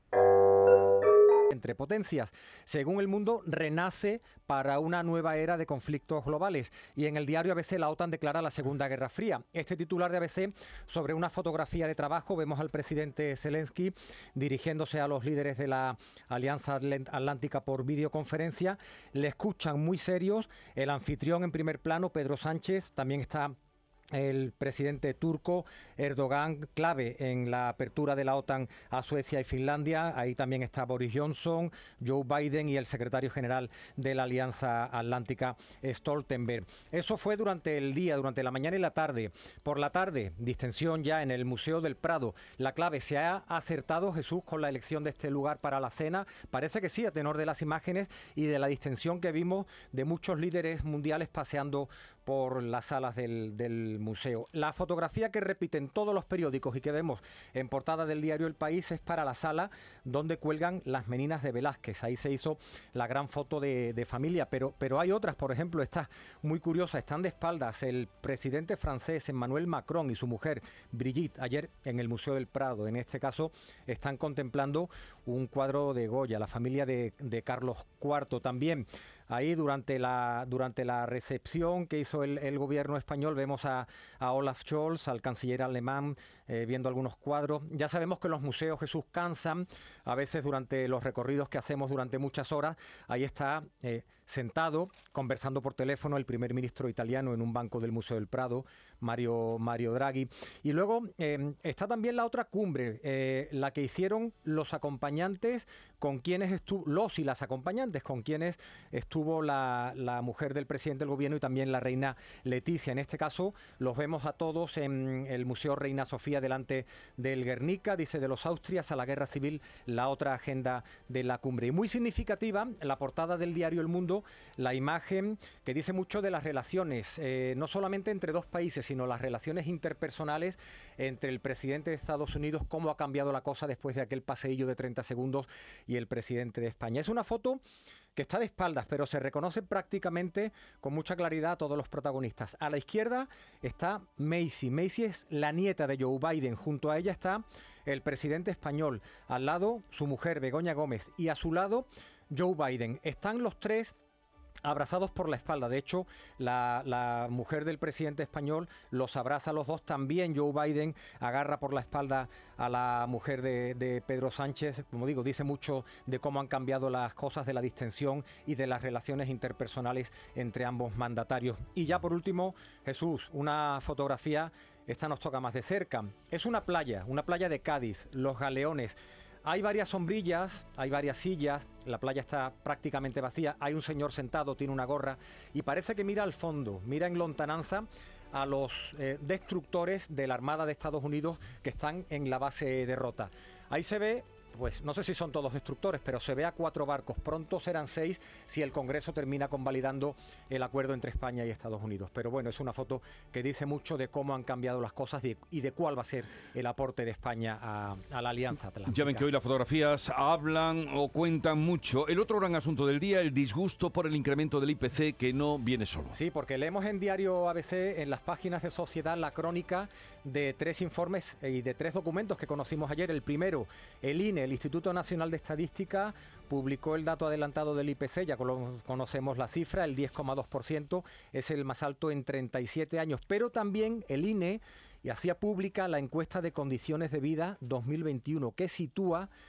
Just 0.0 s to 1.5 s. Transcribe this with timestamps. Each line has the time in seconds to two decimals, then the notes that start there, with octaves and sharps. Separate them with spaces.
0.13 G2 D5 D#5 F#5
0.67 B4
1.02 G#4 A#4 D#5
1.29 F5 A5